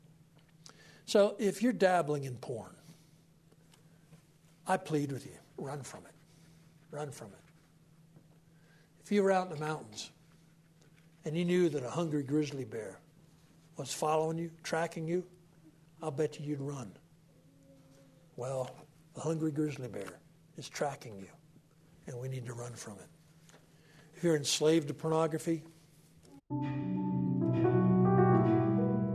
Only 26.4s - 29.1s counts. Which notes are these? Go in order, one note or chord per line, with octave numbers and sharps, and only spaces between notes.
C3 D4
C3
F#3
F#3 D4
C3
C3
B2 E4
B2
F#4
F#3
F#3
B2 G4
B2 F#4
A2 E4
A2
G3
G3 B4
A2